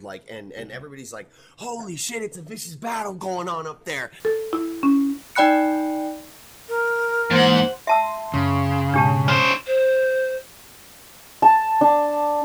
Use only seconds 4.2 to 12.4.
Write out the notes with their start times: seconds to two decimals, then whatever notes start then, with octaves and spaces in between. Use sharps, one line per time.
4.25 A4
4.53 E4
4.83 C#4
5.35 D#4 D5 G5 B5 F#6 C#7
6.69 A#4
7.31 G#2 E3 A#3 C5 F#5
7.87 E5 A5 C6 E6
8.34 F#2 C#3 C6
8.94 G#2 B2 D4 G4 A5
9.28 C#4 C5
9.66 C5
11.42 A5
11.81 D4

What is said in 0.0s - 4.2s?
Like, and and everybody's like, "Holy shit, it's a vicious battle going on up there!"